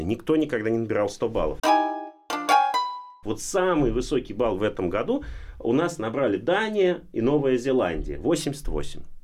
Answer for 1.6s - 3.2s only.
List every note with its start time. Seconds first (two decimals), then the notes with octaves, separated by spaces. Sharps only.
1.63 D#4 E4 G4 G#5
2.30 F3 D4
2.49 C#5 F5 G5 G#5
2.74 B5